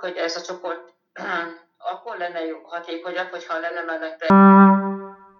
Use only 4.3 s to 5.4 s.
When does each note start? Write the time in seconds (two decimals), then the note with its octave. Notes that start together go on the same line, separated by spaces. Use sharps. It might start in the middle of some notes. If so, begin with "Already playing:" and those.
Already playing: G3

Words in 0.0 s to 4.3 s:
hogy ez a csoport akkor lenne jó, hatékonyabb, hogyha lenne mellette